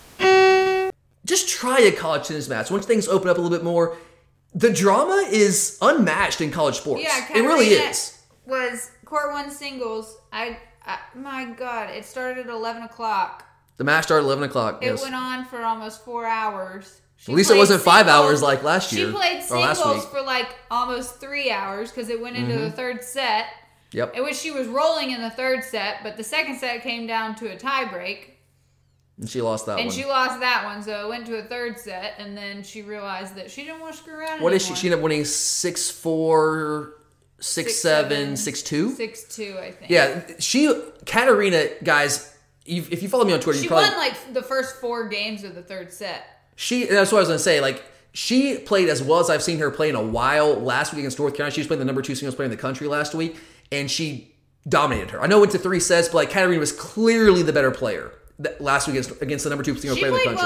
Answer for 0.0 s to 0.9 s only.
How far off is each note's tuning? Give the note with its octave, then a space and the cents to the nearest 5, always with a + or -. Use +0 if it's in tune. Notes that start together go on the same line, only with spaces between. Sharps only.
F#4 +45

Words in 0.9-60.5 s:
just try a college tennis match. Once things open up a little bit more, the drama is unmatched in college sports. Yeah, it really is. Was court one singles? I, I my God, it started at eleven o'clock. The match started at eleven o'clock. It yes. went on for almost four hours. She At least it wasn't five hours like last year She played singles. Mm-hmm. for like almost three hours because it went into the third set. Yep. In which she was rolling in the third set, but the second set came down to a tiebreak, And she lost that and one. And she lost that one. So it went to a third set, and then she realized that she didn't want to screw around. what is she? anymore. She ended up winning six four, six, Six, seven, seven, six two. Six two, I think. Yeah, she Katarina guys. If you follow me on Twitter, She you probably won like the first four games of the third set. she that's what I was gonna say. Like she played as well as I've seen her play in a while. Last week against North Carolina, she was playing the number two singles player in the country last week, and she dominated her. I know it went to three sets, but like Katarina was clearly the better player that last week against, against the number two singles player in the played country.